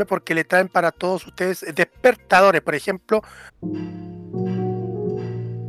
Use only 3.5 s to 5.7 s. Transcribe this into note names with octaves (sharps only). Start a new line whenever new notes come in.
G#2 F3 F4
A#2 F#3 F#4
F#4
F4
G#4
A#2 F3 F#4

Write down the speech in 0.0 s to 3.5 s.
Porque le traen para todos ustedes despertadores, por ejemplo,